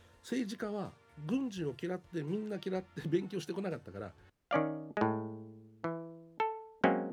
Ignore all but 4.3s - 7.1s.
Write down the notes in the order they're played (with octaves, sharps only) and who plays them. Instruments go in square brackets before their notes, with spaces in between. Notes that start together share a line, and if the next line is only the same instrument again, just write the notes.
[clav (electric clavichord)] D#3 C#4 D5 F5
A2 G#3
E3
A4
F#3 G#3 A#3 C4 C#4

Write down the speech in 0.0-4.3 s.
政治家は軍事を嫌ってみんな嫌って勉強してこなかったから